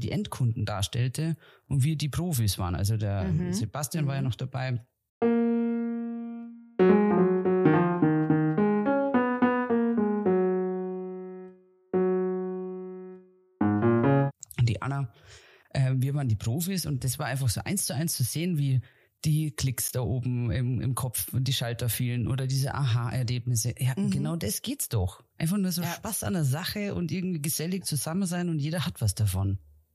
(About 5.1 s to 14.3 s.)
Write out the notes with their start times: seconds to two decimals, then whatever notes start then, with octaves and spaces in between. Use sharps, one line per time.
5.22 A#3
6.79 F#3
6.89 G#3
7.11 F3
7.17 F#3
7.45 F#3
7.65 D#3
7.73 F3
8.02 D#3
8.30 D#3
8.58 G#3
8.86 C#4
9.14 B3
9.42 B3
9.70 A#3
9.97 G#3
10.26 F#3
11.93 F#3
13.61 G#2
13.82 A#2
14.03 C#3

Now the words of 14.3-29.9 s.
und die Anna. Äh, wir waren die Profis und das war einfach so eins zu eins zu sehen, wie die Klicks da oben im, im Kopf, die Schalter fielen oder diese Aha-Erlebnisse. Ja, genau das geht's doch. Einfach nur so Ja. Spaß an der Sache und irgendwie gesellig zusammen sein und jeder hat was davon.